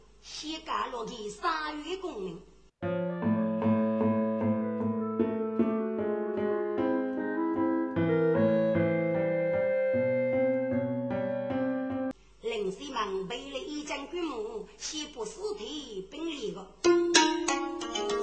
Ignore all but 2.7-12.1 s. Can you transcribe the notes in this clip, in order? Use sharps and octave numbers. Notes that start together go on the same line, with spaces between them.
F3 C#5
D5
A2
C#5
A2 C#5
A2
A2 C5
B4
A2 A#4
A4
A3 A#4
A4
A3 G4
F#4
G#3 F4
F#4
G#3
F4
C4 E4
G#3 D#4
E4
C4 E4
E3
A#4
A2 C#5
E3 C5
G3
G3
B2
C4
B2 C#5
G3 C#5
C4 D5
C4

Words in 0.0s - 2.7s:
先嫁落去三月功名，